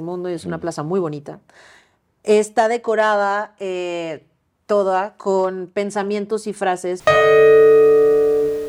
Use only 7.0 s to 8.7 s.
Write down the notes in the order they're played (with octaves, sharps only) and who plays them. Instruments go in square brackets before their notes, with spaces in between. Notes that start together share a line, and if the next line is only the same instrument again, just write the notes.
[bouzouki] D3 [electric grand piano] D#5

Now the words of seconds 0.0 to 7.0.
mundo y es una plaza muy bonita. Está decorada eh, toda con pensamientos y frases